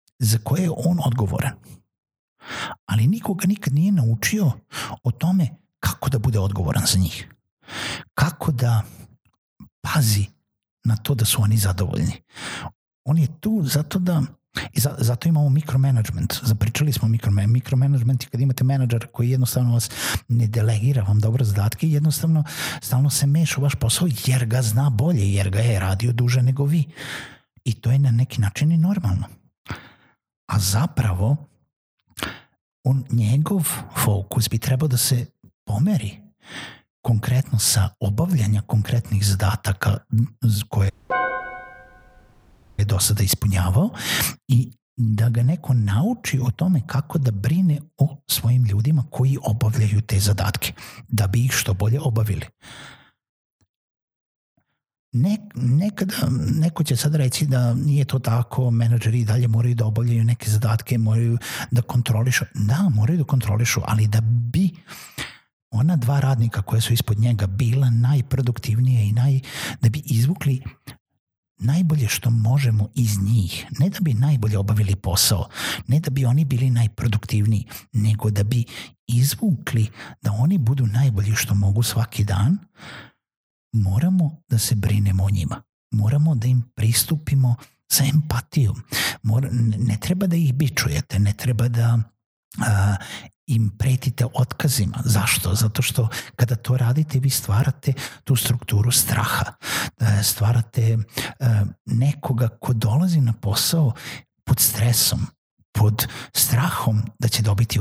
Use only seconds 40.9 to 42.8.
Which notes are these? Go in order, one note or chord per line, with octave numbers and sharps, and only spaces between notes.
C5 F#5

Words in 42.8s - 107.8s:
je do sada ispunjavao i da ga neko nauči o tome kako da brine o svojim ljudima koji obavljaju te zadatke, da bi ih što bolje obavili. Ne, nekada, neko će sad reći da nije to tako, menadžeri i dalje moraju da obavljaju neke zadatke, moraju da kontrolišu. Da, moraju da kontrolišu, ali da bi ona dva radnika koja su ispod njega bila najproduktivnije i naj, da bi izvukli najbolje što možemo iz njih, ne da bi najbolje obavili posao, ne da bi oni bili najproduktivniji, nego da bi izvukli da oni budu najbolji što mogu svaki dan, moramo da se brinemo o njima. Moramo da im pristupimo sa empatijom. Mora, ne treba da ih bičujete, ne treba da a, im pretite otkazima. Zašto? Zato što kada to radite vi stvarate tu strukturu straha. E, stvarate e, nekoga ko dolazi na posao pod stresom, pod strahom da će dobiti